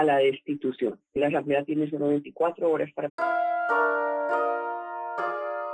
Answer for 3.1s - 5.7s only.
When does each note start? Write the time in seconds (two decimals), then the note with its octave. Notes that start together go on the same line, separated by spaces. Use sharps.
3.18 E4 E5 F5
3.69 D4 A#4 D5 C#6
4.29 F4 A#4 D#5
5.18 F4 G#4 D5